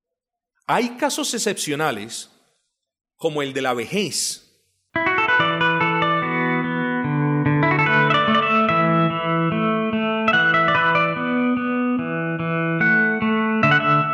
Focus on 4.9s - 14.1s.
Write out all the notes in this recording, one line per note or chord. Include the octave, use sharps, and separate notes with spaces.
E4
F#4
A4
B4
E3 D5
B4
E3 A4
D5
B3 F#4
B3
D3
D3
E4
F#4
A4
A3 B4
E5
D5
A3
D5
E5
E3 E5
E3
A3
A3
E5
E3 F#5
E5
D5
E3 B4
D5
B3
B3
E3
E3
A3 F#5
A3
D3 E5
F#5
E5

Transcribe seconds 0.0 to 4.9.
Hay casos excepcionales, como el de la vejez,